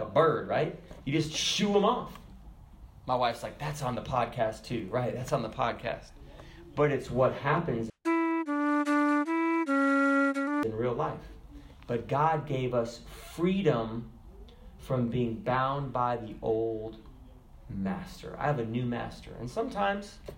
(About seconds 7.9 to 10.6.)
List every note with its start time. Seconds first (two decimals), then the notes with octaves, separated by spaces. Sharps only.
8.05 E4
8.46 D4
8.86 D4
9.26 E4
9.67 C#4
10.35 C#4
10.47 D4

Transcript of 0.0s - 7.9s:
a bird, right? You just shoo them off. My wife's like, that's on the podcast too. Right, that's on the podcast. But it's what happens